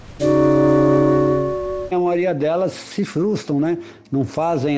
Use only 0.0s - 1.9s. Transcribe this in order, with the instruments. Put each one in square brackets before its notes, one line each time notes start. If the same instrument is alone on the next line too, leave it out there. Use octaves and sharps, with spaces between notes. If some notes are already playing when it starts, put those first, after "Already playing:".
[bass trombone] C#3 [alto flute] D#4 [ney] F#4 [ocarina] D5